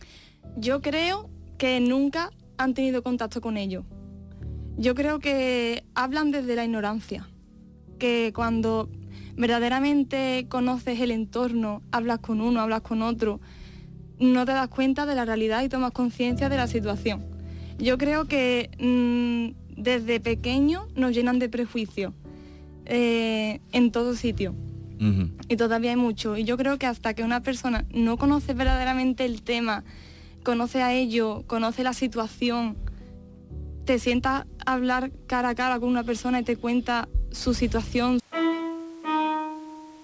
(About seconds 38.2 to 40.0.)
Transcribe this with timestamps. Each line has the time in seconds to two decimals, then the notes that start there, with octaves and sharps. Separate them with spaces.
38.33 E4
39.05 D#4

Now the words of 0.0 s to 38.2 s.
Yo creo que nunca han tenido contacto con ellos. Yo creo que hablan desde la ignorancia, que cuando verdaderamente conoces el entorno, hablas con uno, hablas con otro, no te das cuenta de la realidad y tomas conciencia de la situación. Yo creo que mm, desde pequeño nos llenan de prejuicios eh, en todo sitio y todavía hay mucho. Y yo creo que hasta que una persona no conoce verdaderamente el tema, conoce a ello, conoce la situación, te sientas a hablar cara a cara con una persona y te cuenta su situación,